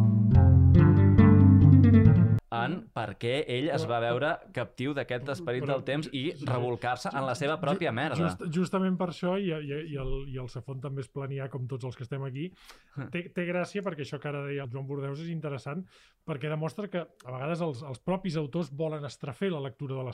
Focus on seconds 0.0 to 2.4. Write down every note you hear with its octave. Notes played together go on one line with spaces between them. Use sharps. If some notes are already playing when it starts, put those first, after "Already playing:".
Already playing: A2 G3
F2 C3
G2 D3 F3
G3
G2 D3 A3
C4
G2 D3 D4
C4
A#3
A3
A2 D#3
F3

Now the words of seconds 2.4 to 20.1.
en per què ell es va veure captiu d'aquest esperit Però- del temps i revolcar-se en la seva pròpia merda. Just, justament per això, i, i, i, el, i el Safon també és planià, com tots els que estem aquí, té, té gràcia perquè això que ara deia el Joan Bordeus és interessant perquè demostra que a vegades els, els propis autors volen estrafer la lectura de la